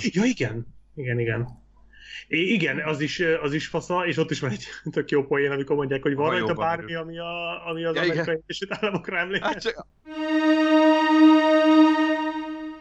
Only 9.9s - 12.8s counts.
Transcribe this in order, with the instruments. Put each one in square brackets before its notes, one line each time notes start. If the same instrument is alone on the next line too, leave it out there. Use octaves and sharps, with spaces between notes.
[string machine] D#4 A#5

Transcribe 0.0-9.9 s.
Ja, igen. Igen, igen. É, igen, az is, az is fasza, és ott is van egy tök jó poén, amikor mondják, hogy van rajta bármi, ami, a, ami az ja, amerikai Egyesült Államokra emlékszik. Hát csak